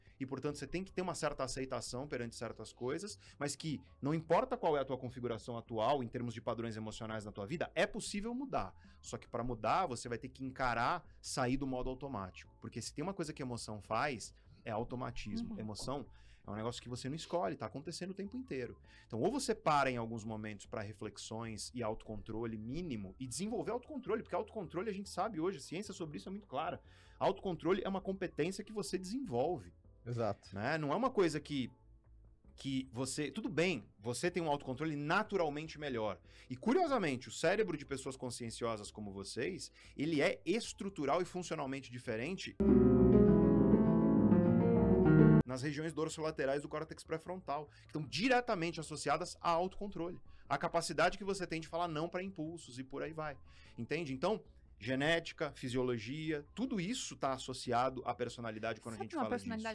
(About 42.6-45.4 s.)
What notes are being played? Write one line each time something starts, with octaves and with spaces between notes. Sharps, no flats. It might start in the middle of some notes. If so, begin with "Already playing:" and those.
Already playing: C#2 G3
B2
C4
B1
G#3
E3
C#4
C3
A3
E3
C#4
G#2
F3
A#2
A#3
C2
F#3
D#3
A3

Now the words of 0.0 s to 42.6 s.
e portanto você tem que ter uma certa aceitação perante certas coisas, mas que não importa qual é a tua configuração atual em termos de padrões emocionais na tua vida, é possível mudar. Só que para mudar, você vai ter que encarar sair do modo automático, porque se tem uma coisa que emoção faz, é automatismo. Uhum. Emoção é um negócio que você não escolhe, tá acontecendo o tempo inteiro. Então, ou você para em alguns momentos para reflexões e autocontrole mínimo e desenvolver autocontrole, porque autocontrole a gente sabe hoje, a ciência sobre isso é muito clara. Autocontrole é uma competência que você desenvolve Exato. né? Não é uma coisa que que você, tudo bem, você tem um autocontrole naturalmente melhor. E curiosamente, o cérebro de pessoas conscienciosas como vocês, ele é estrutural e funcionalmente diferente